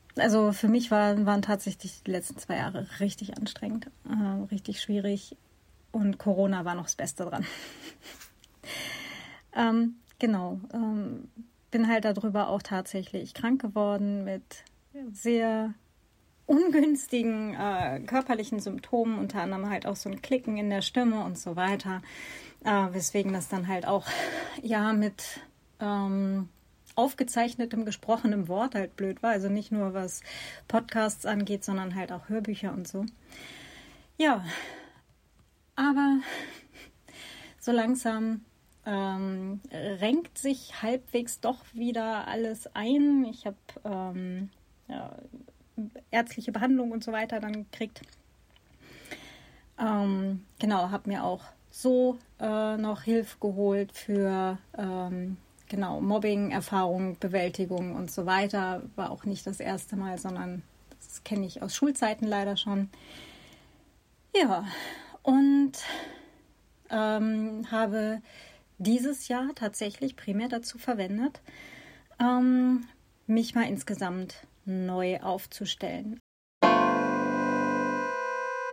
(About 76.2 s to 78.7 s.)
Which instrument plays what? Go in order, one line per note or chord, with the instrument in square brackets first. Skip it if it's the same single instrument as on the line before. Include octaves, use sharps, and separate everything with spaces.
[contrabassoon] G1 [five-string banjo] A3 F4 [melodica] B4 C5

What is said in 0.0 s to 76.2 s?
also für mich war, waren tatsächlich die letzten zwei Jahre richtig anstrengend, äh, richtig schwierig und Corona war noch das Beste dran. ähm, genau, ähm, bin halt darüber auch tatsächlich krank geworden mit sehr ungünstigen äh, körperlichen Symptomen, unter anderem halt auch so ein Klicken in der Stimme und so weiter, äh, weswegen das dann halt auch ja mit ähm, aufgezeichnetem gesprochenem Wort halt blöd war, also nicht nur was Podcasts angeht, sondern halt auch Hörbücher und so. Ja, aber so langsam ähm, renkt sich halbwegs doch wieder alles ein. Ich habe ähm, ja, ärztliche Behandlung und so weiter dann gekriegt. Ähm, genau, habe mir auch so äh, noch Hilfe geholt für ähm, genau Mobbing, Erfahrung, Bewältigung und so weiter. War auch nicht das erste Mal, sondern das kenne ich aus Schulzeiten leider schon. Ja, und ähm, habe dieses Jahr tatsächlich primär dazu verwendet, ähm, mich mal insgesamt neu aufzustellen.